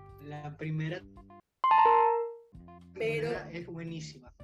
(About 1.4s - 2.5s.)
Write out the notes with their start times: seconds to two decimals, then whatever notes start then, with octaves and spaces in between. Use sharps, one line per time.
1.64 C6
1.71 A5
1.78 A#5
1.85 A#4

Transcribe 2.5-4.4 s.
Pero- temporada es buenísima.